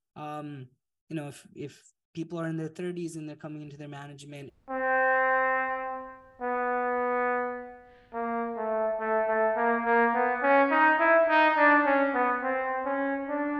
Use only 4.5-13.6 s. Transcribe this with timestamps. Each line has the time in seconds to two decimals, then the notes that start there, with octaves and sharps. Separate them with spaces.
4.70 C4
6.42 B3
8.14 A#3
8.56 A3
8.99 A3
9.28 A3
9.57 A#3
9.85 A#3
10.14 B3
10.42 C#4
10.71 D#4
10.99 E4
11.29 D#4
11.57 D4
11.85 C#4
12.14 B3
12.43 C4
12.85 C#4
13.29 D4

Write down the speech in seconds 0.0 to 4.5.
um you know if if people are in their 30s and they're coming into their management